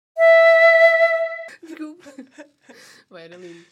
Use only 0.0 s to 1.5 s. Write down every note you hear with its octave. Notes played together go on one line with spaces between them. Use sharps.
E5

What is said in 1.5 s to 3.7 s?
Desculpa. Vai, era lindo.